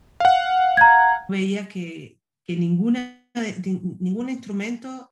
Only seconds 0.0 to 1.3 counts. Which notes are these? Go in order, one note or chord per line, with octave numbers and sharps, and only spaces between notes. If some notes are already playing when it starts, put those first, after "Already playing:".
F5 F#5
A#5 G#6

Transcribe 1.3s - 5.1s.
veía que, que ninguna, de, ningún instrumento